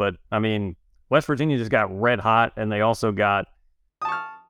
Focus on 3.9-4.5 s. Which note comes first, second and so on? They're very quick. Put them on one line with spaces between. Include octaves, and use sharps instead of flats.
D#6 A5 C#6 F6